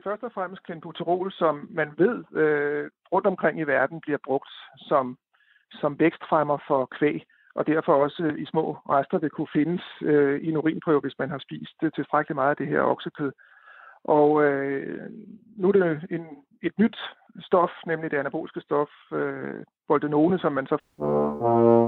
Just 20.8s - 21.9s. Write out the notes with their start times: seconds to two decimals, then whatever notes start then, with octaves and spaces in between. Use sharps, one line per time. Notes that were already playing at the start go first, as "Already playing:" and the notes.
21.00 D2
21.41 A#2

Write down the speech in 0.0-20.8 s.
er først og fremmest klenbuterol, som man ved øh, rundt omkring i verden bliver brugt som, som vækstfremmer for kvæg, og derfor også i små rester vil kunne findes øh, i en urinprøve, hvis man har spist øh, tilstrækkeligt meget af det her oksekød. Og øh, nu er det en, et nyt stof, nemlig det anabolske stof, øh, boldenone, som man så